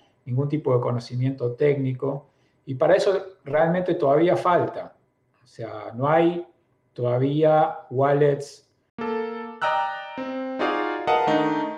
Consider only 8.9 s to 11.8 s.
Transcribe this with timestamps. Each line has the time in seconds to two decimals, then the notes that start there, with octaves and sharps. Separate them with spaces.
8.98 A#3 A4
9.62 D5 D#5 G5 A#5 E6 F#6
10.18 C4
10.59 D#4 F4 F#4 G#4 D5 F5
11.07 A#4 B4 D#5 F5 F#5 A5
11.27 D#3 A3 D4 D#4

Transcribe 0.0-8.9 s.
ningún tipo de conocimiento técnico. Y para eso realmente todavía falta. O sea, no hay todavía wallets,